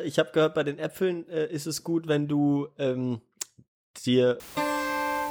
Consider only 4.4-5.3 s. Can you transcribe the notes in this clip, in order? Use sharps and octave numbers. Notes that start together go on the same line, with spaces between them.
D4 C5